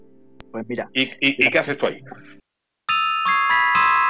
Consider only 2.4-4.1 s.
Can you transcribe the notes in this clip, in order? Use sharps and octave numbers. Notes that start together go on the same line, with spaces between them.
D#6 E6 A6 D#7 F7
C#6 D#6 G#6 C7
B5 G#6 A6 B6
C6 D#6 E6 G#6 D#7 E7